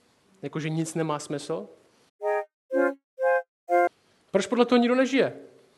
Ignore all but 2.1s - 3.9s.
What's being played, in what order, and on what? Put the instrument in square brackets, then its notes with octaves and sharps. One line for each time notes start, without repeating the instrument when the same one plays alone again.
[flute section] G#4 D#5 G5 A#5
C#4 F4 C5
C5 F5 G#5
F4 C5 F5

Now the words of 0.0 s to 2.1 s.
Jakože nic nemá smysl?